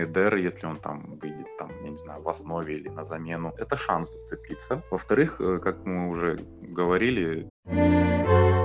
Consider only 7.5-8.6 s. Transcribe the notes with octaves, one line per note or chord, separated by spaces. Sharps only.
F2 A#3 D4
F#2 F#4 A4 C5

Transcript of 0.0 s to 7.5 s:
Эдер, если он там выйдет, там, я не знаю, в основе или на замену, это шанс зацепиться. Во-вторых, э, как мы уже говорили,